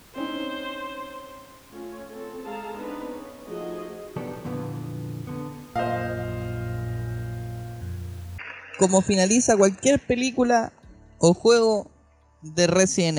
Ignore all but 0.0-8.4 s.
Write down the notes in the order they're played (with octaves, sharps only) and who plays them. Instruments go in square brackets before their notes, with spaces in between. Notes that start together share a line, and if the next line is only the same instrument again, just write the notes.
[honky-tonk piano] C4 C#4 D#4 [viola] C5
[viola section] A3 C#4 F4 C#5
C4 A4
G#3 G#4 A4 F5 A5 A#5
B3 C4 D4 D#4 B4
C#4
F3 A3 D#4 F#4 G#4 D#5
[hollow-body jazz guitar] D#3 F#3 G3 B3 D4 A4
F2 A#2 D3 E3 B3
D3 B3
[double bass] A#1 F#2 [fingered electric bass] A#2 [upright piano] C5 D#5 F5
[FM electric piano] F2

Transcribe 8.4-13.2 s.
como finaliza cualquier película o juego de Resident